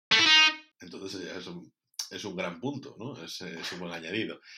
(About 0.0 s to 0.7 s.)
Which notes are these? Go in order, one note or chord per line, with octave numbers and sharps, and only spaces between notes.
A3
E4
D#4